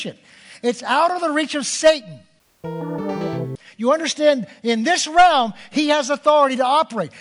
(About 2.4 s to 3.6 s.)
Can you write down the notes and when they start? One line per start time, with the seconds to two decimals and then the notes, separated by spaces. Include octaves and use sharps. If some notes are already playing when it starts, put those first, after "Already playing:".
2.64 E3 A#4
2.81 D4
2.98 G3 A4
3.09 G4
3.15 E3
3.21 E4
3.33 C3 A3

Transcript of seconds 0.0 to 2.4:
it. It's out of the reach of Satan.